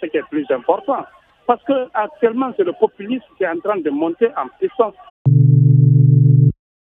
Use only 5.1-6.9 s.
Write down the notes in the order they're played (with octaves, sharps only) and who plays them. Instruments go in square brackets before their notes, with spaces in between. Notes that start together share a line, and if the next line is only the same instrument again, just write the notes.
[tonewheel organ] B2 D3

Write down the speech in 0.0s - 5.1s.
ce qui est le plus important. Parce que actuellement, c'est le populisme qui est en train de monter en puissance.